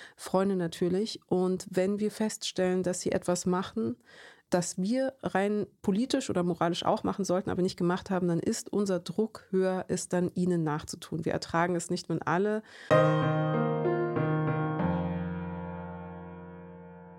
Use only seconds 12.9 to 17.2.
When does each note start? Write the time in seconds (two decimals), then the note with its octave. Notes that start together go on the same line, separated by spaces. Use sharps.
12.91 D#3 C5 D#5
13.22 D#3
13.54 A#3
13.85 F4
14.16 D#3
14.47 D#3
14.79 F2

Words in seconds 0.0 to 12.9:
Freunde natürlich. Und wenn wir feststellen, dass sie etwas machen, das wir rein politisch oder moralisch auch machen sollten, aber nicht gemacht haben, dann ist unser Druck höher, es dann ihnen nachzutun. Wir ertragen es nicht, wenn alle